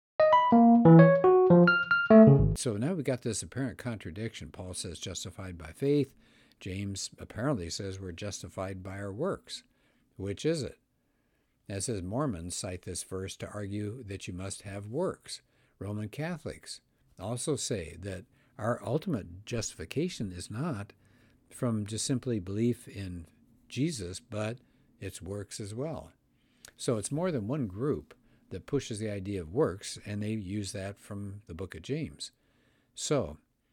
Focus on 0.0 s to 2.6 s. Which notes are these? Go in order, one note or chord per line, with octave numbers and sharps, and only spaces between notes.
D#5
B5
A#3
E3
C#5
F#4
F3
F6
F6
A3
C#3
G#1